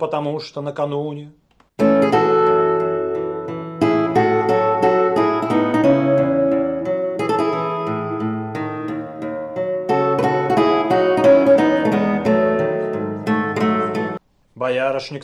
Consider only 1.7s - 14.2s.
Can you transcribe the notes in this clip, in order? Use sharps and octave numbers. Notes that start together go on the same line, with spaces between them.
E3 A3 C#4
G#4
E3 F#4 A4
F#2
F#2
E3
E3
A2 E4 G#4
A2 F#4 A4
F#3 F#4 A4
F#3 F#4 A4
A2 E4 G#4
E4
A2 B3 D#4
D#4
C#3 C#4 E4
E2
E2
F#3
E3 G#4
A4
E4 G#4
E3
A2
A2
D#3
D#2
D#2
F#3
C#3 F#4 A4
B4
D#2 F#4 A4
F#4
D#2 E4 G#4
F#3 D#4 F#4
D#4
D#3 C#4 E4
C#4
E2 B3 D#4
A3
E2 G#3 B3
F#3 A3
D#3
G#2
G#2 A3
G#3
F#3 A3
E3 A3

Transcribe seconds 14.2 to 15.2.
Боярышник